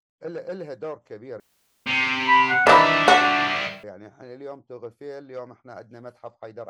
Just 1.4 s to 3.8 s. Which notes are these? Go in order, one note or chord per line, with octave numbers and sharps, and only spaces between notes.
C3
B5
F#5
D#3 E3 G3 D4 E5
F#4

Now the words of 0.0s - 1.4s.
لها دور كبير.